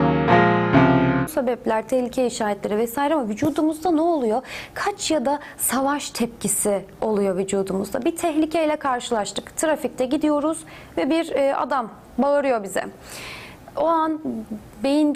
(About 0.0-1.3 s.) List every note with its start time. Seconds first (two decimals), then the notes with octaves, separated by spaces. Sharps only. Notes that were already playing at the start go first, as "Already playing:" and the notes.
Already playing: D#2 C#3 F#3 A#3
0.28 A#2 F3 G#3
0.73 C#2 C3 F3